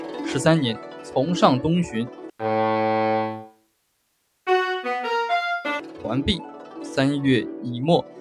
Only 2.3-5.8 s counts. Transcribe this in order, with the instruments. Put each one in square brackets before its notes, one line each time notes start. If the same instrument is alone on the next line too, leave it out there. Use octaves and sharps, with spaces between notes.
[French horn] A2
[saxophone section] F#4
B3
A#4
F5
D4